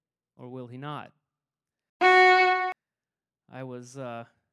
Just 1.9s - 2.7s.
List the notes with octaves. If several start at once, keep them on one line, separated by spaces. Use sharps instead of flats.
F#4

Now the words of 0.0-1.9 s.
or will he not?